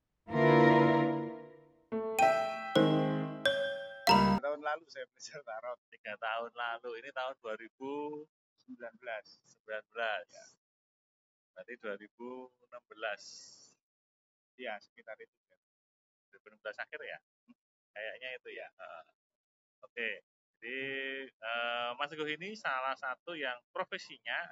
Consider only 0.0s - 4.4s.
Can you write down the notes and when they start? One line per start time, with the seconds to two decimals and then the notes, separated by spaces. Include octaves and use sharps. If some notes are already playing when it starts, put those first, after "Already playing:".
0.31 D3 A#3 E4 F4 A#4 B4
1.92 A3
2.19 E5 G5 D#7
2.76 D#3 G#3 C4 C5
3.46 C#5 G6 G7
4.07 C#2 G3 A#3 F5 A#5 B5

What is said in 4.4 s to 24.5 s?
tahun lalu saya belajar tarot. Tiga tahun lalu. Ini tahun 2019. 19. Ya. Berarti 2016. Iya, sekitar itu. 2016 akhir ya? Kayaknya itu ya uh, oke okay. jadi uh, Mas Teguh ini salah satu yang profesinya